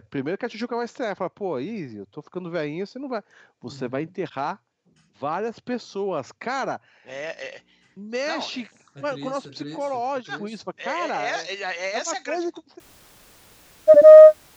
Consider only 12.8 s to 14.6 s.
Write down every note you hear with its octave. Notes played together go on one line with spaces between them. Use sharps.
D#5
D5
D#5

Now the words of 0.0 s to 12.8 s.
É primeiro que a Tchutchuca vai estrear. Fala, pô, Easy, eu tô ficando velhinho, você não vai. Você vai enterrar várias pessoas. Cara. É, é mexe não, é com o nosso é psicológico isso. Cara, é, é, é essa é coisa que